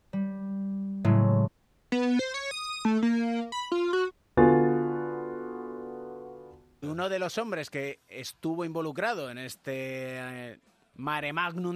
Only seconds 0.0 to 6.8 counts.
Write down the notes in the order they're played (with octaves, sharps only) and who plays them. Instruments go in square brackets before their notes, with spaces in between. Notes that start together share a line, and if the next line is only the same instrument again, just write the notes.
[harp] G3
A2 C#3 F#3 G#3 A3
[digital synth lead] B3
C5
C#5
D#6
A3
A#3
B5
F4
F#4
[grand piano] D3 B3 F4 F#4 G#5 A6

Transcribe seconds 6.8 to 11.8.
uno de los hombres que estuvo involucrado en este eh, mare magnum